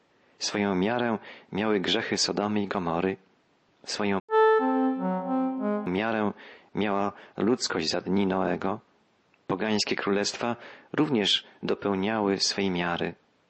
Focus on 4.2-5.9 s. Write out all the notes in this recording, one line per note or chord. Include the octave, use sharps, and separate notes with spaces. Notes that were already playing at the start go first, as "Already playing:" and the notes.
A4
C4
F#3
C4
G#3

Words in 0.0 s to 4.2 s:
Swoją miarę miały grzechy Sodomy i Gomory, swoją